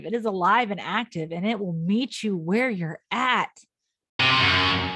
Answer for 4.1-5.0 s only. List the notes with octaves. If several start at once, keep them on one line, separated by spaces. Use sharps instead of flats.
C3
C3
F#2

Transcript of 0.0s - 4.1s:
It is alive and active, and it will meet you where you're at.